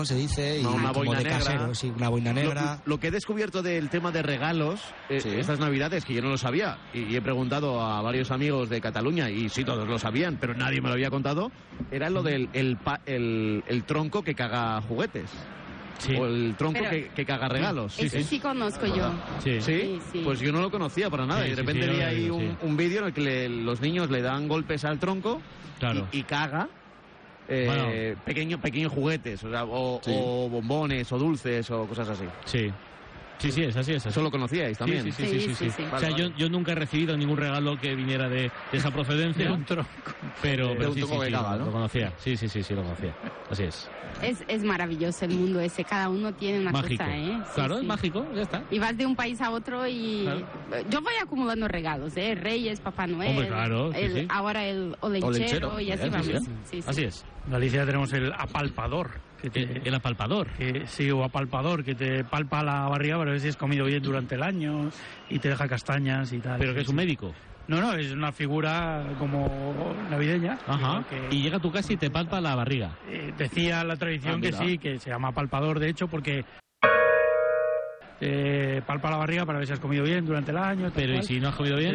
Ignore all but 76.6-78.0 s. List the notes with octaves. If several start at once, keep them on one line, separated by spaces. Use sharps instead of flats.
A#4 B4 C#5 D#5 C#6